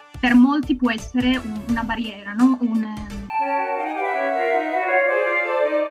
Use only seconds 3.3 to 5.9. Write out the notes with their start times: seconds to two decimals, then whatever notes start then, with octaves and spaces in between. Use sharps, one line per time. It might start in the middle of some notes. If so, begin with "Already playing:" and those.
Already playing: G5 A5
3.39 C#4
3.58 F#4 A#4 C#5
3.71 F#5
3.75 D#4 F5 G5
3.85 F#5 G#5
3.94 G4 B4 F5 G5
4.04 E5 F#5
4.13 C#4
4.31 F4 A#4
4.51 D#4
4.69 F#4 B4
4.80 D5
4.87 F4 C#5
5.06 G#4 C5 D5
5.24 F4
5.43 A4 C5
5.62 D#4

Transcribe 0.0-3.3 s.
per molti può essere un, una barriera, no? un,